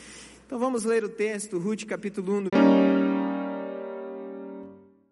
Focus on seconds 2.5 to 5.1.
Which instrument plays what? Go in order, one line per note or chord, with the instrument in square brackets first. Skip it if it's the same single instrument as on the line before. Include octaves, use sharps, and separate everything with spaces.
[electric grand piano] G3 A#3 C#4 D#4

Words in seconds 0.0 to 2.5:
Então vamos ler o texto, Ruth capítulo 1, do